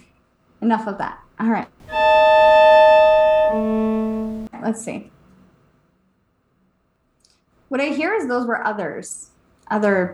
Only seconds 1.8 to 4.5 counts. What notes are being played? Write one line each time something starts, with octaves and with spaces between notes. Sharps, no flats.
D#5 A5
A3